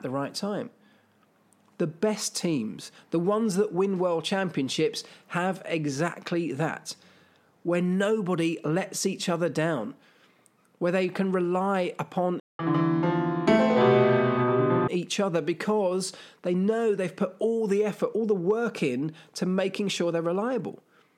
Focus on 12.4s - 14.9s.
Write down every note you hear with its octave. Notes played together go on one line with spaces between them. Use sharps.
E3
D3
E3
F3
A3
C4
B3
B2
C3
B2
B2
C3
D3
F3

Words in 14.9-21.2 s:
each other because they know they've put all the effort, all the work in to making sure they're reliable.